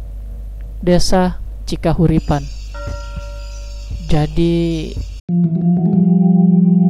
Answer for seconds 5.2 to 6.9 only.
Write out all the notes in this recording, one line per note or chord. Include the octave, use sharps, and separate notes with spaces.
F3
E3
F#3
F3
E3 F#3
G#3
F3 G3